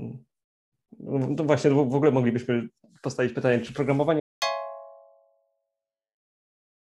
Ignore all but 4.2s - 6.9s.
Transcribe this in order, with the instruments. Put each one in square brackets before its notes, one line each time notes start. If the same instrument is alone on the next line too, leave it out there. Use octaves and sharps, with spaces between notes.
[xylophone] C#5 E5 F5 G#5 C6 C#6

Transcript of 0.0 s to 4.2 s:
no właśnie w ogóle moglibyśmy postawić pytanie, czy programowanie